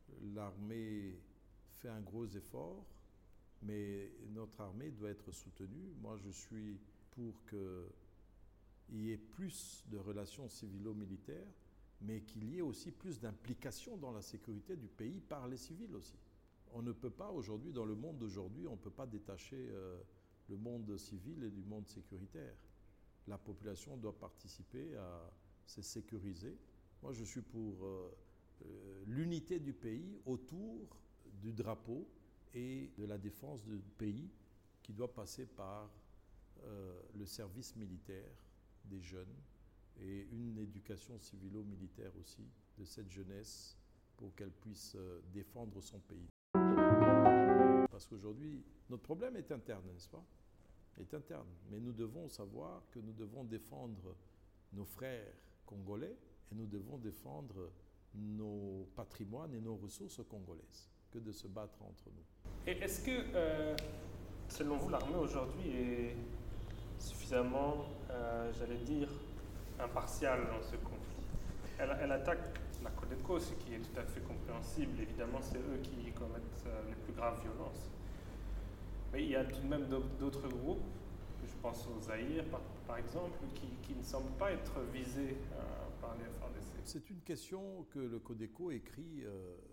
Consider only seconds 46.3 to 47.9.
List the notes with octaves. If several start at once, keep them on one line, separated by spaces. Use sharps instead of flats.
F#3 E4
F#3
D#4
A2
D#4
C4
C4 F#4
G3
G4
C4